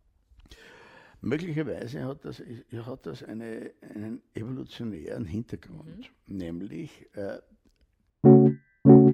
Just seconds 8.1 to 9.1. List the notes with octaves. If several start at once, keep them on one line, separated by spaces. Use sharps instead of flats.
C#3 A3 C#4 F#4
C#3 A3 C#4 F#4